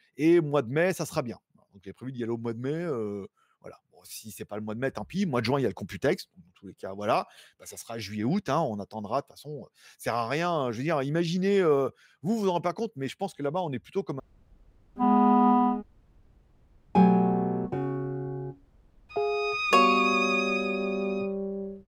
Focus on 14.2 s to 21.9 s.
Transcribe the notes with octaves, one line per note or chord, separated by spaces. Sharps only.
G#3 B3
B2 F#3 A3 G4 G#5
C#3 F#4
G#4 F5 D#6
G3 B3 F#4 C#5 F5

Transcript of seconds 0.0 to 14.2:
Et mois de mai, ça sera bien. Donc j'ai prévu d'y aller au mois de mai. Euh, voilà. Bon, si c'est pas le mois de mai, tant pis. Mois de juin, il y a le Computex. Dans tous les cas, voilà. Bah, ça sera juillet-août. Hein, on attendra. De toute façon, ça sert à rien. Je veux dire, imaginez, euh, vous vous en rendez pas compte, mais je pense que là-bas, on est plutôt comme